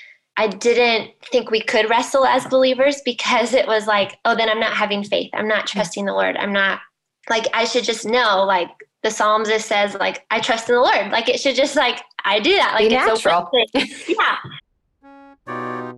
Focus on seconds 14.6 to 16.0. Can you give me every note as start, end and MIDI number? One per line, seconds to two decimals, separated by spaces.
15.03 15.33 61
15.47 15.94 47
15.47 15.91 63
15.47 15.91 65
15.47 15.91 67
15.47 15.80 73
15.47 15.80 74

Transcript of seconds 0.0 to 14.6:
I didn't think we could wrestle as believers because it was like, oh, then I'm not having faith. I'm not trusting the Lord. I'm not like, I should just know, like the Psalms it says, like, I trust in the Lord. Like it should just like, I do that. Like Be it's natural. yeah.